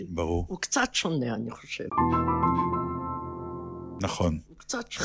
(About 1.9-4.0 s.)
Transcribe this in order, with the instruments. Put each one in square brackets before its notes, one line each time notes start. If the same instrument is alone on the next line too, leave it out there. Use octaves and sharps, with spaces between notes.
[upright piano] D6
E1 E2 B2 B3 A5 C6
C6 E6
B5 D6
F2 C3 F3 A5 C6
A5 C6
C6 E6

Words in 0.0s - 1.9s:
ברור. הוא קצת שונה, אני חושבת.